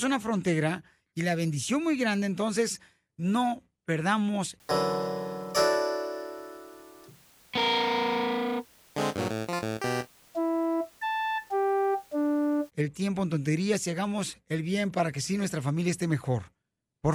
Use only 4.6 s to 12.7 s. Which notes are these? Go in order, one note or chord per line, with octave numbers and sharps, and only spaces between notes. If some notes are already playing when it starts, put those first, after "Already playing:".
F#2 D3 E3
D4 E4 F#4 A4 C#5 D5
B3 A#4
D3 G#3 C4
G2 A#2 F#3
A2
F3 F4
A2
B2 G4
E4
A5
G4
D4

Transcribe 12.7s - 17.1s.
el tiempo en tonterías y hagamos el bien para que sí nuestra familia esté mejor. Por